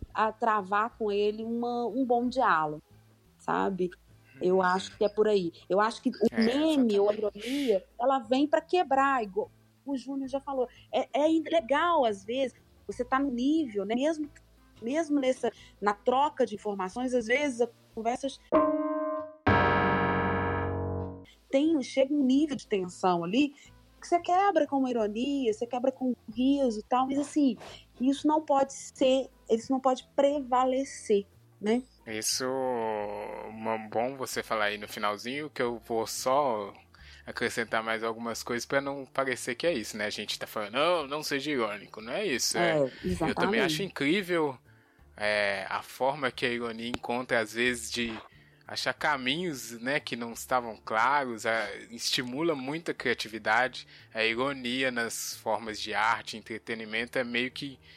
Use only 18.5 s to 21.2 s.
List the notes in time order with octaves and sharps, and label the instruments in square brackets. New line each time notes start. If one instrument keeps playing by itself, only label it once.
[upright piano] D4 D#4 C6
[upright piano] F#1 F#2 [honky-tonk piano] C2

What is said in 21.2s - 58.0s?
tem, chega um nível de tensão ali que você quebra com uma ironia, você quebra com um riso e tal, mas assim, isso não pode ser, isso não pode prevalecer, né? Isso é bom você falar aí no finalzinho, que eu vou só acrescentar mais algumas coisas para não parecer que é isso, né? A gente tá falando, não, não seja irônico, não é isso. É, É, eu também acho incrível é, a forma que a ironia encontra, às vezes, de achar caminhos né, que não estavam claros, a, estimula muito a criatividade. A ironia nas formas de arte, entretenimento é meio que